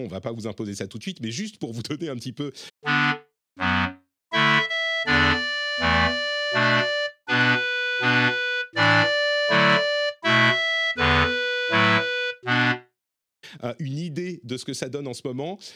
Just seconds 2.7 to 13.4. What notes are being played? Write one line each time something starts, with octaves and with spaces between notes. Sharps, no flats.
D3 B3 D4
F#2 F#3 B3
D3 A3 E4 E5
E5
E2 D3 B3 D4 D5
E2 E3 A3
B2 A3 D4
B2 B3 D4 B4
B2 B3 D4
A2 E3 D4 D5
D3 F#3 A3 E4
B2 A3 E4 E5
E2 D3 B3 B4
A2 F#3 A3 E4
B2 B3 D4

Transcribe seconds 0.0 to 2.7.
On va pas vous imposer ça tout de suite, mais juste pour vous donner un petit peu